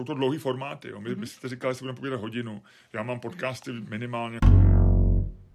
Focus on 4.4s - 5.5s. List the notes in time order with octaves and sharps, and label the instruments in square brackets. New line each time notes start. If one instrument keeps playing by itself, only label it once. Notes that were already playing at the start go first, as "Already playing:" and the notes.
[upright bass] F#1 E2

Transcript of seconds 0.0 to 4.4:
to dlouhý formáty. Jo. My mm-hmm. byste říkali, že si budeme povídat hodinu. Já mám podcasty minimálně